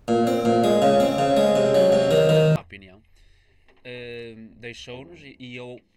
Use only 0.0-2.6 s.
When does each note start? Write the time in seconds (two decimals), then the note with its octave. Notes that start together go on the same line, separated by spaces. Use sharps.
0.08 A#2
0.27 C4
0.45 A#2
0.64 G#3
0.82 C#3
1.00 C4
1.18 C#3
1.37 G#3
1.56 C3
1.75 F#3
1.92 C3
2.11 D#3
2.29 D#3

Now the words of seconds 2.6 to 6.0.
minha opinião. Eh, Deixou-nos e, e eu